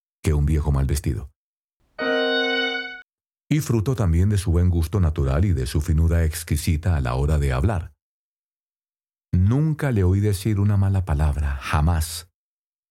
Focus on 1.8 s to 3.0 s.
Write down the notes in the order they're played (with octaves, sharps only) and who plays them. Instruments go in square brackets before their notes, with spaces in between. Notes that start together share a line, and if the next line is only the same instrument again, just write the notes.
[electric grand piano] C4 A#4 D#5 [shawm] F#5